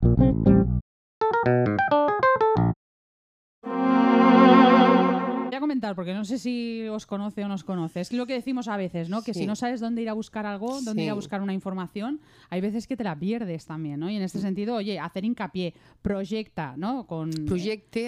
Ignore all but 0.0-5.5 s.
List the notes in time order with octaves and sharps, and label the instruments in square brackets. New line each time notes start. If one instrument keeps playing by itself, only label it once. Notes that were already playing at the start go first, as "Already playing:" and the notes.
[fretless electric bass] A#1 A#2
B1 C#3 C4
A1
D1 A1 G3 C4
B1
[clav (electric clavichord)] A4
A#4
B2
G#2
G5
D4
G#4
C5
A4
A#1
[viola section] F#3 A#3 C4